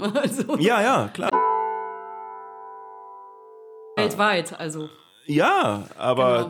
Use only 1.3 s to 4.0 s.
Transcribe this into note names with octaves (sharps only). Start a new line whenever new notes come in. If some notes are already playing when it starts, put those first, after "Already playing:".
G4 A4 B4 F5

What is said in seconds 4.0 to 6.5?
Weltweit, also. Ja, aber Genau.